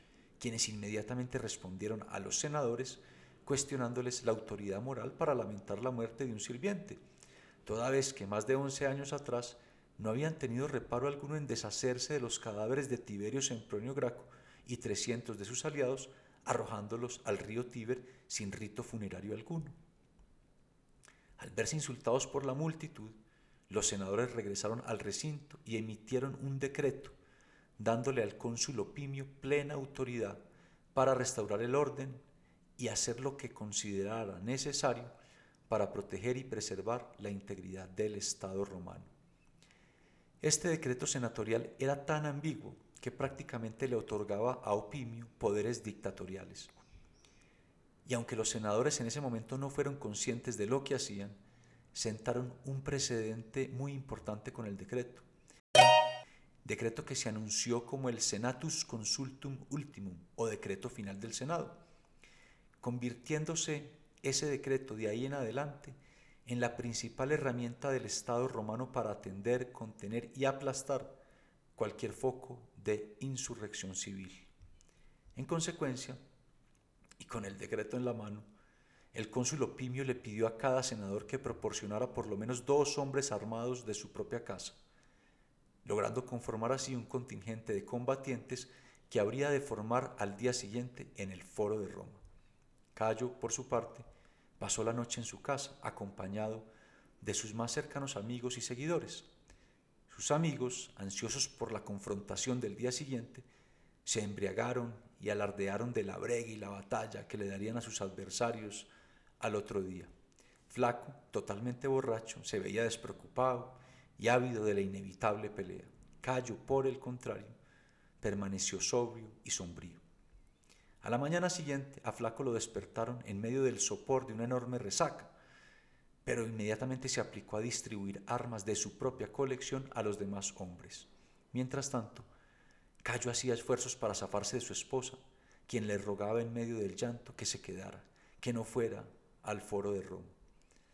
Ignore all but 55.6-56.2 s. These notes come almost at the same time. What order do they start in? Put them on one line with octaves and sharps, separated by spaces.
D#5 F#5 A#5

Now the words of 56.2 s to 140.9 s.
decreto que se anunció como el Senatus Consultum Ultimum o decreto final del Senado, convirtiéndose ese decreto de ahí en adelante en la principal herramienta del Estado romano para atender, contener y aplastar cualquier foco de insurrección civil. En consecuencia, y con el decreto en la mano, el cónsul Opimio le pidió a cada senador que proporcionara por lo menos dos hombres armados de su propia casa, logrando conformar así un contingente de combatientes que habría de formar al día siguiente en el foro de Roma. Cayo, por su parte, pasó la noche en su casa, acompañado de sus más cercanos amigos y seguidores. Sus amigos, ansiosos por la confrontación del día siguiente, se embriagaron y alardearon de la brega y la batalla que le darían a sus adversarios al otro día. Flaco, totalmente borracho, se veía despreocupado y ávido de la inevitable pelea. Cayo, por el contrario, permaneció sobrio y sombrío. A la mañana siguiente, a Flaco lo despertaron en medio del sopor de una enorme resaca, pero inmediatamente se aplicó a distribuir armas de su propia colección a los demás hombres. Mientras tanto, Cayo hacía esfuerzos para zafarse de su esposa, quien le rogaba en medio del llanto que se quedara, que no fuera al foro de Roma.